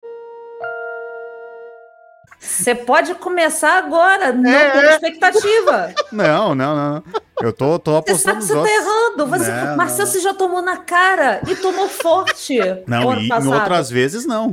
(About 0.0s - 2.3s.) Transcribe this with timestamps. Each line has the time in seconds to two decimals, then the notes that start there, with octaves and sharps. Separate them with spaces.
0.03 A#4
0.61 E5 F5 F6